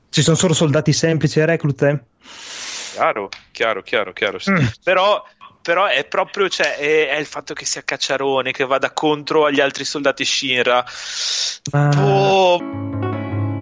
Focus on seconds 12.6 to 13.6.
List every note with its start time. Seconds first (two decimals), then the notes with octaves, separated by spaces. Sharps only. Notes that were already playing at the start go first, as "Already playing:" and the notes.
Already playing: A3 C#4 E4
12.72 G#2
12.93 G#2
13.03 F#4
13.12 A3 C#4 E4
13.32 G#2